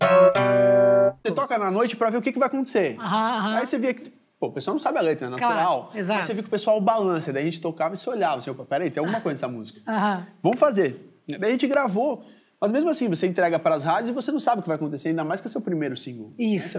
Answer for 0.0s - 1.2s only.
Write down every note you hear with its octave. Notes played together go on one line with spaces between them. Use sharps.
F3 F#3 C#5 E5
B2 G3